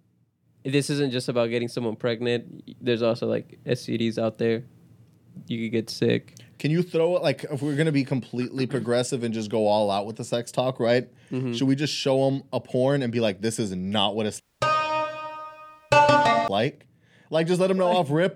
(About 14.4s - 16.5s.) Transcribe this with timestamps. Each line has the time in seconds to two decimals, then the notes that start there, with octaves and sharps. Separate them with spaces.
14.62 D#4
15.92 D4
16.09 D4
16.25 A#3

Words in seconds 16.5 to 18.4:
like"? Like, just let them know off rip.